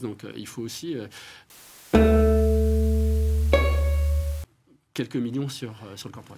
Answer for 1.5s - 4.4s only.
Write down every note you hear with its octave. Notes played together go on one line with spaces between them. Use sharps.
D2 A3
C#5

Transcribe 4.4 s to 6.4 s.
quelques millions sur, euh, sur le corporate.